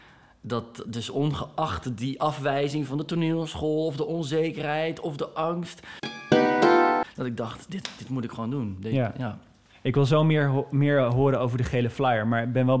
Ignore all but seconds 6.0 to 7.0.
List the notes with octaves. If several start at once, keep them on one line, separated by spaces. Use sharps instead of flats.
G#5 D6
B3 D#4 G4 B4
F4 A4 G5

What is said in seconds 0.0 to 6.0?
Dat dus ongeacht die afwijzing van de toneelschool... of de onzekerheid of de angst...